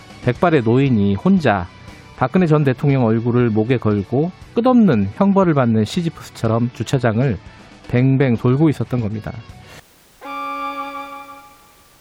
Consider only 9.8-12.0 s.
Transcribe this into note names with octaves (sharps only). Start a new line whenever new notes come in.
C#4 D6